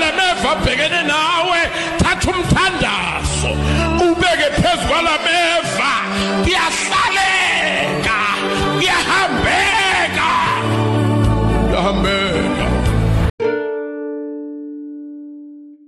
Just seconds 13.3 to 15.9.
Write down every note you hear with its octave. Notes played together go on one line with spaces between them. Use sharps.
D4 A4 A#4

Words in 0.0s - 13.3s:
lemeva abhekene nawe? Thatha umthandazo ubeke phezulu kwalameva kuyahlaleka kuyahambeka kuyahambeka